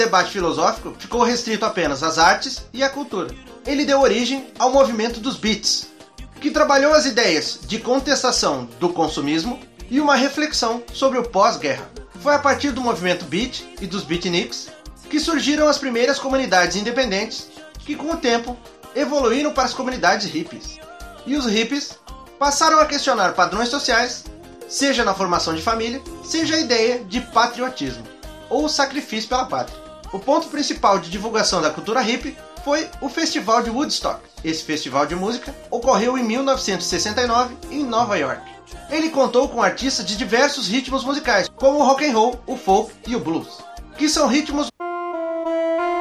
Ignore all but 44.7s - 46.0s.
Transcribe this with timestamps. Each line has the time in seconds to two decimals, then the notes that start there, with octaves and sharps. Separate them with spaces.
44.80 F4
45.13 E4
45.45 E4
45.78 F4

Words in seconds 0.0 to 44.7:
debate filosófico ficou restrito apenas às artes e à cultura. Ele deu origem ao movimento dos beats, que trabalhou as ideias de contestação do consumismo e uma reflexão sobre o pós-guerra. Foi a partir do movimento beat e dos beatniks que surgiram as primeiras comunidades independentes que, com o tempo, evoluíram para as comunidades hippies. E os hippies passaram a questionar padrões sociais, seja na formação de família, seja a ideia de patriotismo ou sacrifício pela pátria. O ponto principal de divulgação da cultura hippie foi o Festival de Woodstock. Esse festival de música ocorreu em 1969 em Nova York. Ele contou com artistas de diversos ritmos musicais, como o rock and roll, o folk e o blues, que são ritmos